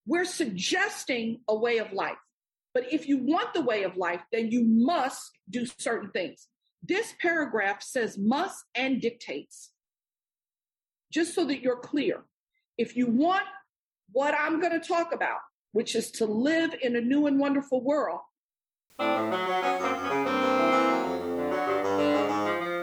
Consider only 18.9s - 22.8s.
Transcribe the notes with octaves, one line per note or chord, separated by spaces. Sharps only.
A2 C4 D4
A2
F#3
F#3
F#3 B3 C#4
F#2 A#3 C4
F#2
B3 C#4
C#3
G2 A#3 C4
G2
E3
E3
F#3
F2
F2
D3
F#3
G2
G2
D3
G#2
G#2
F3
F3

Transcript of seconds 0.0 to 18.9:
We're suggesting a way of life. But if you want the way of life, then you must do certain things. This paragraph says must and dictates. Just so that you're clear. If you want what I'm going to talk about, which is to live in a new and wonderful world,